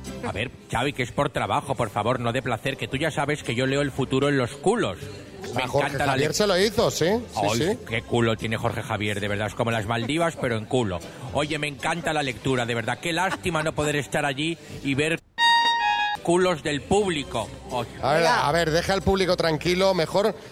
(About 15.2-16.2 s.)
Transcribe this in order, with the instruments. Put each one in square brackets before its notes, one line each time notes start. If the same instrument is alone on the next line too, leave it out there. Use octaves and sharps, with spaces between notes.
[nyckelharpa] A#5
G#5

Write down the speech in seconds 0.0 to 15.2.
A ver, Xavi, que es por trabajo, por favor, no de placer, que tú ya sabes que yo leo el futuro en los culos. Me A Jorge encanta la Javier se lo hizo, sí. Sí, Ay, sí. qué culo tiene Jorge Javier, de verdad, es como las Maldivas, pero en culo. Oye, me encanta la lectura, de verdad, qué lástima no poder estar allí y ver